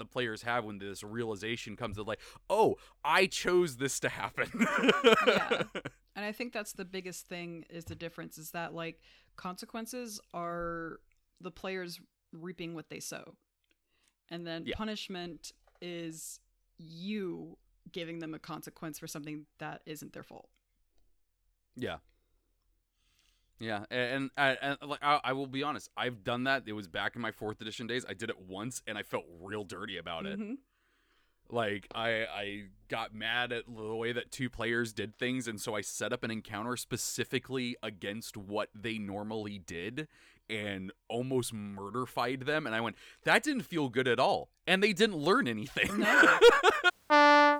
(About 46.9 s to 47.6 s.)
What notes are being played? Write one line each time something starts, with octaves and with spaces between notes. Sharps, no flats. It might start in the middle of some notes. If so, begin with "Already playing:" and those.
D4